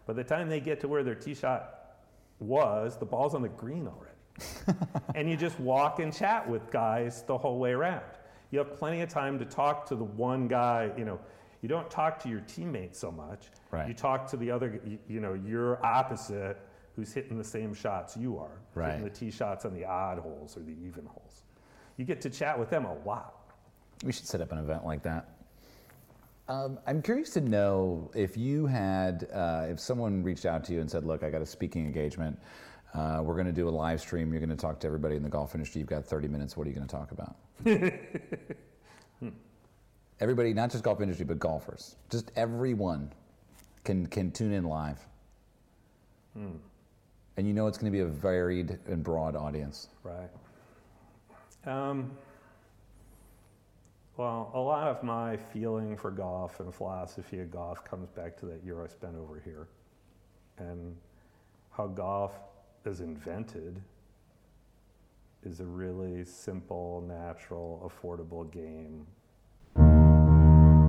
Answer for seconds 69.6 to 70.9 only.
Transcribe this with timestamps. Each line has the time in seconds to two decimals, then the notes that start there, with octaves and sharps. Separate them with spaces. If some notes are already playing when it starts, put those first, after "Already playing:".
69.76 D#2
70.25 D#2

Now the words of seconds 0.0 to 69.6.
By the time they get to where their tee shot was, the ball's on the green already. and you just walk and chat with guys the whole way around. You have plenty of time to talk to the one guy, you know, you don't talk to your teammates so much. Right. You talk to the other, you, you know, your opposite who's hitting the same shots you are. Right. Hitting the tee shots on the odd holes or the even holes. You get to chat with them a lot. We should set up an event like that. Um, I'm curious to know if you had, uh, if someone reached out to you and said, "Look, I got a speaking engagement. Uh, we're going to do a live stream. You're going to talk to everybody in the golf industry. You've got 30 minutes. What are you going to talk about?" Everybody, not just golf industry, but golfers. Just everyone can can tune in live, and you know it's going to be a varied and broad audience. Right. Um, well, a lot of my feeling for golf and philosophy of golf comes back to that year I spent over here and how golf is invented is a really simple, natural, affordable game.